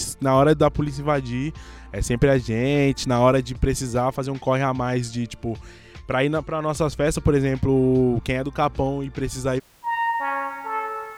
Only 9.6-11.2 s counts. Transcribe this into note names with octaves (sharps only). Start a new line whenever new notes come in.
A#5
C#4
A4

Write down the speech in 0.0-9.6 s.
na hora da polícia invadir é sempre a gente. Na hora de precisar fazer um corre a mais de tipo. Pra ir na, pra nossas festas, por exemplo, quem é do Capão e precisar ir